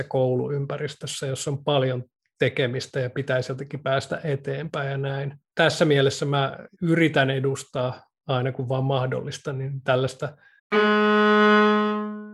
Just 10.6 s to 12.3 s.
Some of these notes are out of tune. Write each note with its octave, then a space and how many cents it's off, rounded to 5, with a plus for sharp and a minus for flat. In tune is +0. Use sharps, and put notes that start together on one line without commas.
G#3 +25